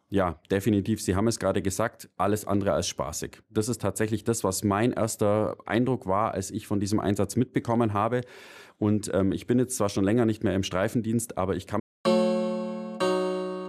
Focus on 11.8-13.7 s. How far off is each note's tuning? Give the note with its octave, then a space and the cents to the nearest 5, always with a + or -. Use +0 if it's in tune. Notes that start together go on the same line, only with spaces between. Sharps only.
F#3 -35 A3 +0
F#3 +0 D#4 +0